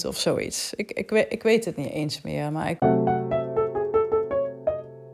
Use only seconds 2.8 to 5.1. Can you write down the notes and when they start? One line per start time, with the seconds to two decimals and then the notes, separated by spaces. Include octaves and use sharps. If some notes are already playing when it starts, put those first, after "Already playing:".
2.82 C3 F#3 A3 F#5
3.07 F#5
3.31 E5
3.56 A4
3.75 G#4
3.94 A4
4.12 A4
4.31 C#5
4.67 D#5